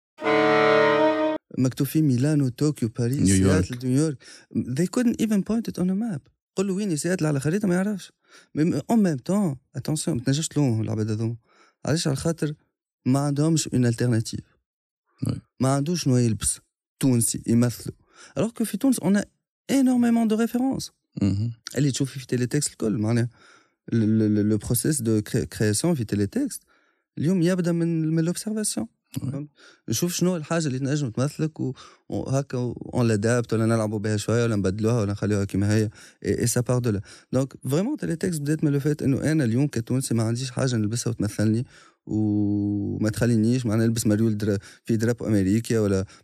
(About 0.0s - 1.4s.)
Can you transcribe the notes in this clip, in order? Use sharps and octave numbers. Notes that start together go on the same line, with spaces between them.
A2 D3 D#4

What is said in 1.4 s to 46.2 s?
مكتوب فيه ميلانو طوكيو باريس نيويورك. نيويورك they couldn't even point it on a map. قول له وين سياتل؟ على خريطة ما يعرفش. en même temps attention ما تنجمش تلومهم العباد هذوما علاش؟ على خاطر ما عندهمش une alternative. ما عندوش شنو يلبس تونسي يمثلوا. Alors que في تونس on a énormément de références مهم. اللي تشوفي في تيليتكست الكل معناها le process de création في تيليتكست اليوم يبدا من من l'observation Ouais. نشوف شنو الحاجة اللي تنجم تمثلك وهكا on l'adapte ولا نلعبوا بها شوية ولا نبدلوها ولا نخليوها كيما هي. et ça part de là donc vraiment تيليتكست بدات من le fait إنه أنا اليوم كتونسي ما عنديش حاجة نلبسها وتمثلني وما تخلينيش معناها نلبس مريول در في drapeau أمريكا ولا